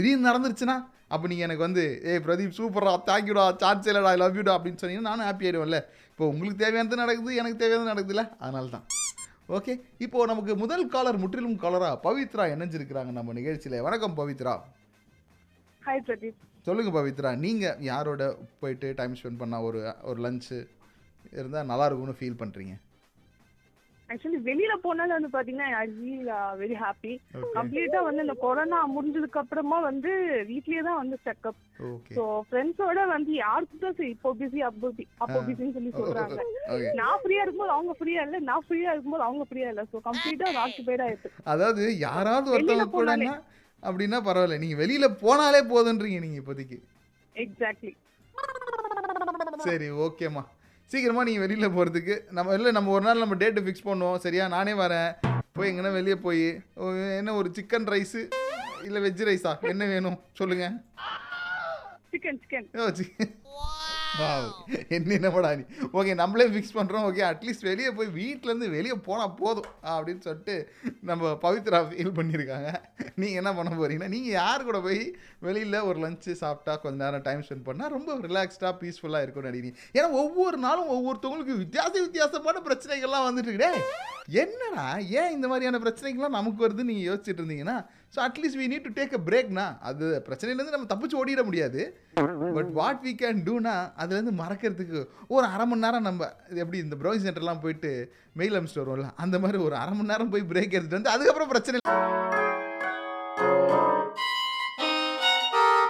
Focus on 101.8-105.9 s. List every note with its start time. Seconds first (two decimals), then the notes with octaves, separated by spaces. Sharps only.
101.85 F#3 A3 E4 F#4
102.32 G#4 G5
102.81 C#5 F#5
103.37 C#3 F3 F#3 G#4
103.69 D3 G3 D#4
104.17 B5 C6
104.78 C4 D#4
105.19 F#5 A#5
105.53 G4 A4 A#4 D#6